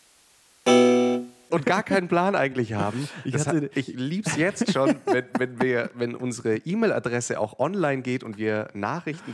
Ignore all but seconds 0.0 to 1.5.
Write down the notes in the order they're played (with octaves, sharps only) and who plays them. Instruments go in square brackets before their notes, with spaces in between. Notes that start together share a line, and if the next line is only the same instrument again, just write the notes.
[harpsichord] B2 B3 E4 G4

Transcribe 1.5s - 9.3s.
und gar keinen Plan eigentlich haben. Ich Das hatte- hat, ich lieb's jetzt schon, wenn, wenn, wir, wenn unsere E-Mail-Adresse auch online geht und wir Nachrichten